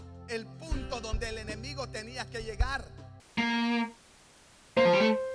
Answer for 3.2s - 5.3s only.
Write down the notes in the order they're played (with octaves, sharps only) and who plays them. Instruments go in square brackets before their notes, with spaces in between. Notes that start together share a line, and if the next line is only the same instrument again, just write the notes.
[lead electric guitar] A#3
[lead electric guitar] A#3 [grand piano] C5
[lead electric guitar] F3
G3
A3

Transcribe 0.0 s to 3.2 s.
el punto donde el enemigo tenía que llegar,